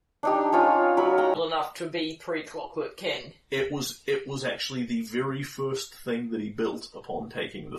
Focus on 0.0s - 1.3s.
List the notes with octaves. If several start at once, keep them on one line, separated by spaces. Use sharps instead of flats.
D4 D#4 G4
C#4 F4 C#5 G#5
F#3 A#4 B5
G5 A#5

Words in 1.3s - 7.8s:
old enough to be pre-Clockwork King. It was it was actually the very first thing that he built upon taking the